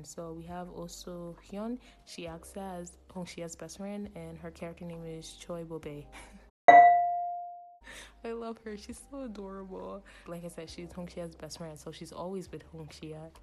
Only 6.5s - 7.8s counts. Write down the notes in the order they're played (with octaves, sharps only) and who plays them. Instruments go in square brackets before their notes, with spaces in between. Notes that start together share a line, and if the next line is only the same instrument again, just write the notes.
[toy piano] F5